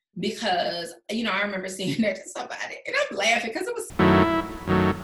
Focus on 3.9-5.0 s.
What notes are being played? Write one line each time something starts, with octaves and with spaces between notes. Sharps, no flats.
F#2 D#3 F#3 A3 E4
F#2 D#3 F#3 A3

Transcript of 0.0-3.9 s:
because you know I remember seeing that to somebody and I'm laughing because it was